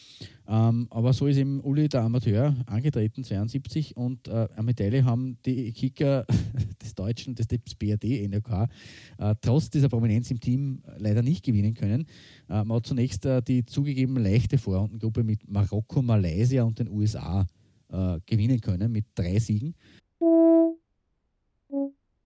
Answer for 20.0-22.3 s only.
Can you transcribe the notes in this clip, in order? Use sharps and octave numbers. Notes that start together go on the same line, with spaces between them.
E4
C#4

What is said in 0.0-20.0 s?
Ähm, aber so ist eben Uli der Amateur angetreten, 72, und äh, eine Medaille haben die Kicker des Deutschen, des, des BRD NRK, äh, trotz dieser Prominenz im Team leider nicht gewinnen können. Äh, man hat zunächst äh, die zugegeben leichte Vorrundengruppe mit Marokko, Malaysia und den USA äh, gewinnen können, mit drei Siegen.